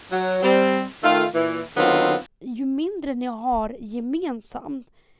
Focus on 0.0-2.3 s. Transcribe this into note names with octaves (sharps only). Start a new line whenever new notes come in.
F#3
G3 C4
D#3 A3 F4
A#2 E3
D3 D#3 F#3 B3 C4 F4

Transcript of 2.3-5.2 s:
ju mindre ni har gemensamt.